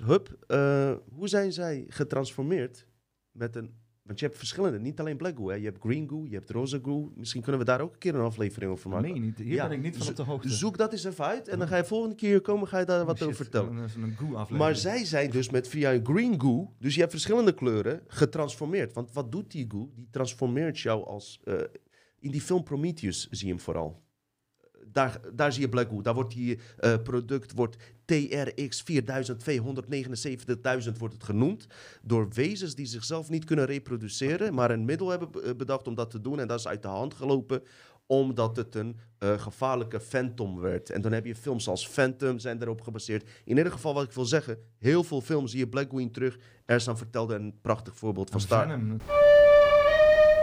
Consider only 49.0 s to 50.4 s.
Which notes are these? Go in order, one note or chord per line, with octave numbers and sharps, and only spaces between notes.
D5
D#5